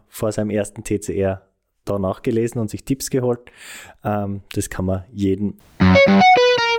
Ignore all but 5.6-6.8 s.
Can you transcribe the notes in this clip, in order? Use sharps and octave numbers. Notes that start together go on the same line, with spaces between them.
F#2
C#5
G2
F#5
B4
A#4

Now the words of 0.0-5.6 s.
vor seinem ersten TCR da nachgelesen und sich Tipps geholt. Ähm, das kann man jedem